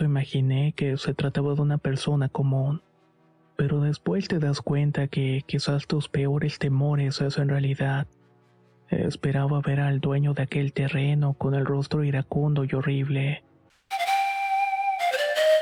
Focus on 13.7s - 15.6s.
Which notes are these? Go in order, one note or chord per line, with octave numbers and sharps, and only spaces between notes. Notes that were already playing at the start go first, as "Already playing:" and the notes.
G5
F5
G5
F5
C5
D5
D#5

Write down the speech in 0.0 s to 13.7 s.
imaginé que se trataba de una persona común pero después te das cuenta que quizás tus peores temores es en realidad. Esperaba ver al dueño de aquel terreno con el rostro iracundo y horrible,